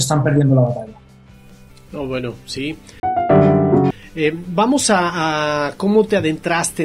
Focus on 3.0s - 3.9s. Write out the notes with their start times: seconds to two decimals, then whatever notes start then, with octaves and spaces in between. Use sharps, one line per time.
3.03 F#5
3.16 F5
3.29 F#2 D3 G3 D5 E5
3.72 C#3 F#3